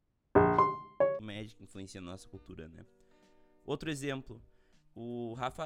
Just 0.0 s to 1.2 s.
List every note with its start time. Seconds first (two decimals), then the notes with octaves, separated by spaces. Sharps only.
0.35 A#1
0.58 C6
1.00 C#5